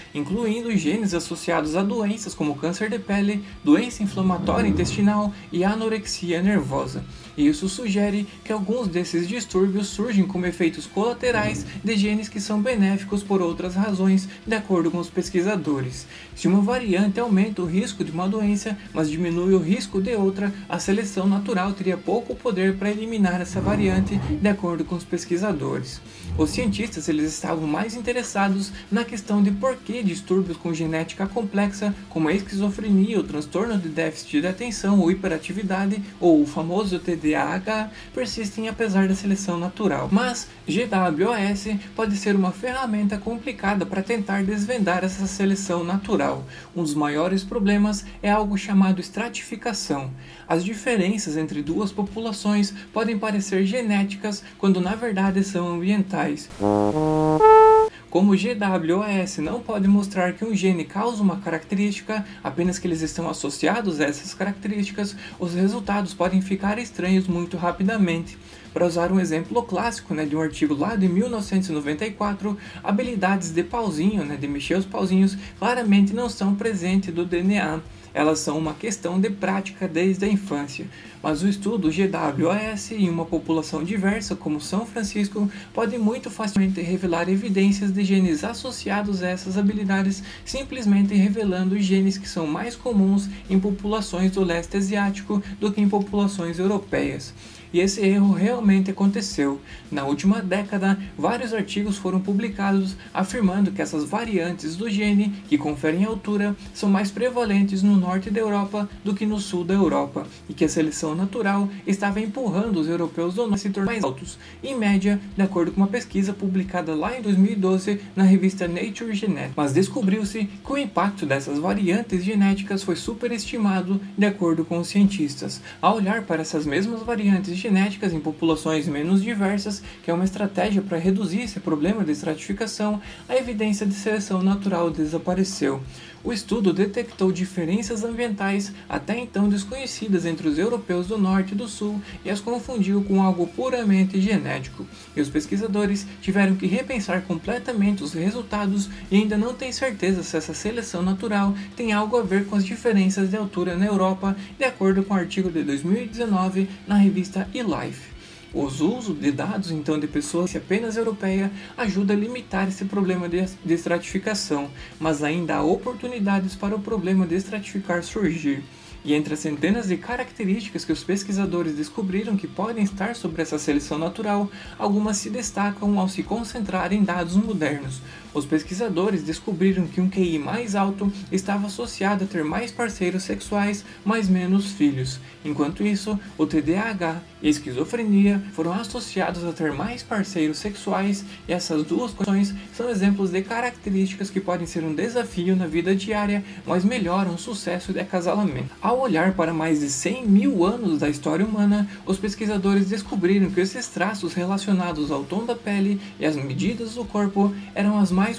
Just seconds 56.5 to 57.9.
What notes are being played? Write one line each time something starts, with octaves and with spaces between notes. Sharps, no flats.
G#2
D#3
A4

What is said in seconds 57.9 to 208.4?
Como o GWAS não pode mostrar que um gene causa uma característica, apenas que eles estão associados a essas características, os resultados podem ficar estranhos muito rapidamente. Para usar um exemplo clássico né, de um artigo lá de 1994, habilidades de pauzinho, né, de mexer os pauzinhos, claramente não são presentes do DNA elas são uma questão de prática desde a infância, mas o estudo GWAS em uma população diversa como São Francisco pode muito facilmente revelar evidências de genes associados a essas habilidades, simplesmente revelando genes que são mais comuns em populações do leste asiático do que em populações europeias. E esse erro realmente aconteceu. Na última década, vários artigos foram publicados afirmando que essas variantes do gene que conferem altura são mais prevalentes no norte da Europa do que no sul da Europa, e que a seleção natural estava empurrando os europeus do norte a se tornar mais altos, em média, de acordo com uma pesquisa publicada lá em 2012 na revista Nature Genetics. Mas descobriu-se que o impacto dessas variantes genéticas foi superestimado de acordo com os cientistas. Ao olhar para essas mesmas variantes genéticas em populações menos diversas, que é uma estratégia para reduzir esse problema de estratificação, a evidência de seleção natural desapareceu. O estudo detectou diferenças ambientais até então desconhecidas entre os europeus do norte e do sul e as confundiu com algo puramente genético. E os pesquisadores tiveram que repensar completamente os resultados e ainda não têm certeza se essa seleção natural tem algo a ver com as diferenças de altura na Europa, de acordo com um artigo de 2019 na revista eLife. O uso de dados então de pessoas apenas europeia ajuda a limitar esse problema de estratificação, mas ainda há oportunidades para o problema de estratificar surgir. E entre as centenas de características que os pesquisadores descobriram que podem estar sobre essa seleção natural, algumas se destacam ao se concentrar em dados modernos. Os pesquisadores descobriram que um QI mais alto estava associado a ter mais parceiros sexuais, mas menos filhos. Enquanto isso, o TDAH e a esquizofrenia foram associados a ter mais parceiros sexuais, e essas duas questões são exemplos de características que podem ser um desafio na vida diária, mas melhoram o sucesso de acasalamento. Ao olhar para mais de 100 mil anos da história humana, os pesquisadores descobriram que esses traços relacionados ao tom da pele e às medidas do corpo eram as mais